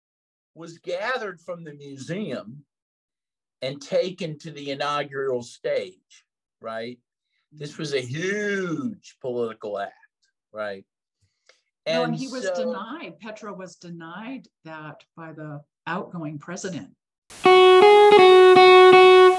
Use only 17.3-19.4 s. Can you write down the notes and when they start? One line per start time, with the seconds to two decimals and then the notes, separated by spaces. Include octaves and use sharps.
17.46 F#4
17.82 G#4
18.12 G#4
18.19 F#4
18.56 F#4
18.93 F#4